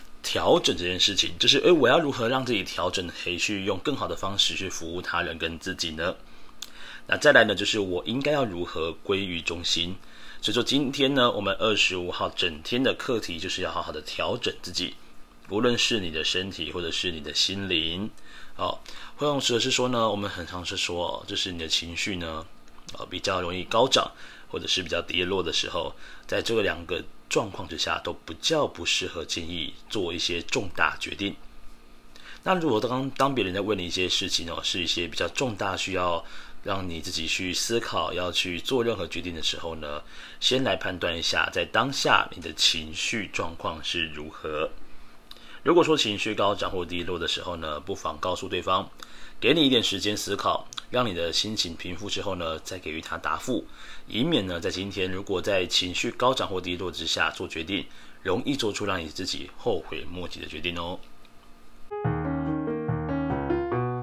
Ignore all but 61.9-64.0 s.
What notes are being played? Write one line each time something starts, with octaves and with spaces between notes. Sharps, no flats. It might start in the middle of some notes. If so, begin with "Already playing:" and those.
Already playing: G#4
D#2
C#4
D#3
A#3
D#2
C#4
C#2
F4
B2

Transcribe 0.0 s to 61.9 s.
调整这件事情，就是诶，我要如何让自己调整，可以去用更好的方式去服务他人跟自己呢？那再来呢，就是我应该要如何归于中心？所以说今天呢，我们二十五号整天的课题就是要好好的调整自己，无论是你的身体或者是你的心灵。哦，会用词是说呢，我们很常是说，就是你的情绪呢，呃，比较容易高涨，或者是比较跌落的时候，在这两个状况之下，都比较不适合建议做一些重大决定。那如果当当别人在问你一些事情哦，是一些比较重大需要让你自己去思考，要去做任何决定的时候呢，先来判断一下，在当下你的情绪状况是如何。如果说情绪高涨或低落的时候呢，不妨告诉对方，给你一点时间思考，让你的心情平复之后呢，再给予他答复，以免呢在今天如果在情绪高涨或低落之下做决定，容易做出让你自己后悔莫及的决定哦。